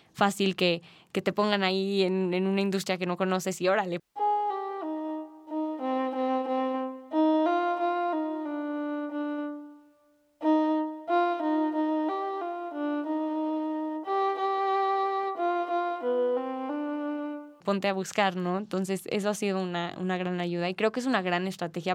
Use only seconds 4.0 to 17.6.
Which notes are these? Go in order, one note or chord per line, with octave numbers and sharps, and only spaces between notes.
G#4
G4
D#4
D#4
C4
C4
C4
D#4
F4
F4
D#4
D4
D4
D#4
F4
D#4
D#4
G4
F4
D4
D#4
G4
G4
F4
F4
B3
C4
D4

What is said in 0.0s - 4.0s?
fácil que, que te pongan ahí en, en, una industria que no conoces y órale,